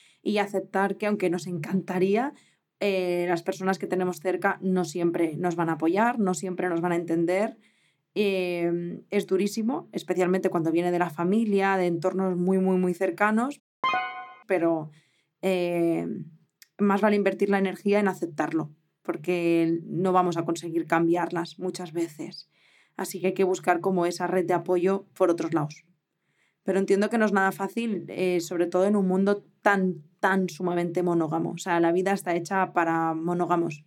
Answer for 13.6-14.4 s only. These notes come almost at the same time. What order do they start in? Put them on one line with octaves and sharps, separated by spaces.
C6 D#6 F#5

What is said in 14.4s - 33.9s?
pero eh, más vale invertir la energía en aceptarlo porque no vamos a conseguir cambiarlas muchas veces. Así que hay que buscar como esa red de apoyo por otros lados. Pero entiendo que no es nada fácil, eh, sobre todo en un mundo tan, tan sumamente monógamo. O sea, la vida está hecha para monógamos.